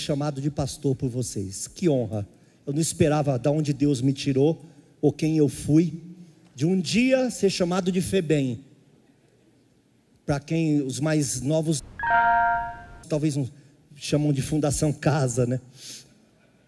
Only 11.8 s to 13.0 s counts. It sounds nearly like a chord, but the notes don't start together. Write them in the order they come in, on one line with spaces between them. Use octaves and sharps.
G#6 A#5 G6 F5 F6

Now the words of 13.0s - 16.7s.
talvez chamam de Fundação Casa, né?